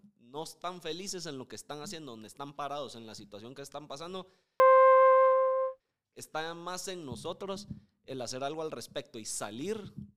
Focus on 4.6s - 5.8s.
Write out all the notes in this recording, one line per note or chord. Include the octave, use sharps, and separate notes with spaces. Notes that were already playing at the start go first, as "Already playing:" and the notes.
Already playing: C5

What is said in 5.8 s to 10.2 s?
está más en nosotros el hacer algo al respecto y salir